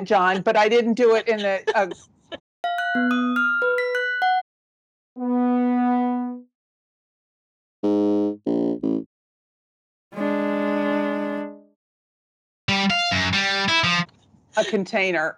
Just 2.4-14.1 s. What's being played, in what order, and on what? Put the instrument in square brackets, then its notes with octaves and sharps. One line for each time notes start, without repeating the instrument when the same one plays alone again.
[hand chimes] F5
F#6
B3
D#6
F6
B4
B6
F#6
F#5
[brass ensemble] B3
[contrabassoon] G#2
A#1
A1
[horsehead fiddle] G#3 D4
[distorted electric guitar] G3
F5
F#2
G3
E4
F3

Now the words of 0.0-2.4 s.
John, but I didn't do it in a, a